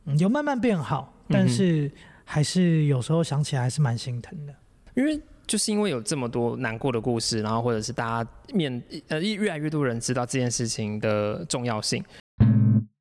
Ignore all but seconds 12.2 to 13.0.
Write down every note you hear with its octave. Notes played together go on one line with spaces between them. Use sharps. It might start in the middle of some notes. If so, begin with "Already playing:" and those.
A2 C3 G#3 A3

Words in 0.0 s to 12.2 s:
嗯、有慢慢变好，但是还是有时候想起来还是蛮心疼的。因为就是因为有这么多难过的故事，然后或者是大家面呃越来越多人知道这件事情的重要性，